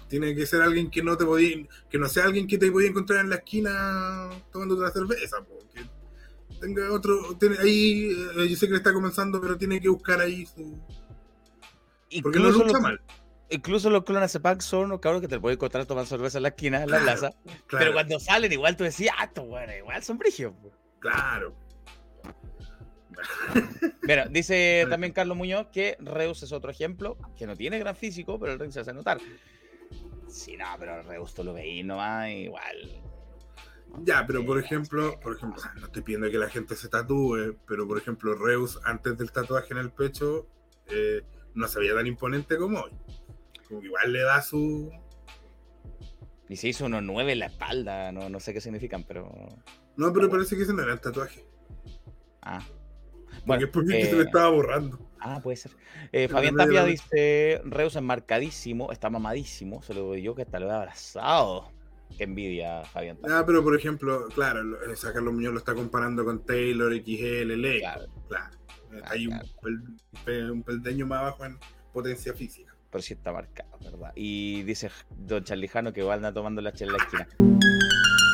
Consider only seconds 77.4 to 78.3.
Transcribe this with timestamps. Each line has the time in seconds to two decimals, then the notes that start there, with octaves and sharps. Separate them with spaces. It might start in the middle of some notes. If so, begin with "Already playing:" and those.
Already playing: A#2 G3
77.62 G#6
77.81 G6
77.90 F#6
78.04 F6
78.18 F6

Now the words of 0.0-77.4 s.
Tiene que ser alguien que no te podía, que no sea alguien que te podía encontrar en la esquina tomando una cerveza, po, que tenga otro, tiene, ahí, eh, yo sé que le está comenzando, pero tiene que buscar ahí su... Porque no lucha los, mal. incluso los clones de Pac son los cabros que te pueden encontrar tomando cerveza en la esquina, en la plaza. Claro, Pero cuando salen, igual tú decías, ah, estos bueno, igual son brigios. po". claro. Mira, dice también Carlos Muñoz que Reus es otro ejemplo, que no tiene gran físico, pero el ring se hace notar. Sí, no, pero Reus tú lo veís nomás, igual. Ya, pero por ejemplo, por ejemplo, no estoy pidiendo que la gente se tatúe, pero por ejemplo, Reus antes del tatuaje en el pecho eh, no se veía tan imponente como hoy. Como que igual le da su, Y se hizo unos nueve en la espalda, no, no sé qué significan, pero. No, pero parece que ese no era el tatuaje. Ah. Bueno, es porque se eh, me estaba borrando. Ah, puede ser. Eh, Fabián Tapia dice: Reus es marcadísimo, está mamadísimo. Se lo digo yo que hasta lo he abrazado. Qué envidia, Fabián Tapia. Ah, pero por ejemplo, claro, lo- eh, Carlos Muñoz lo está comparando con Taylor, XL, Ley. Claro, Claro. Claro, Hay un, pel- pe- un peldaño más abajo en potencia física. pero sí está marcado, ¿verdad? Y dice Don Charlijano que anda tomando la chela en la esquina.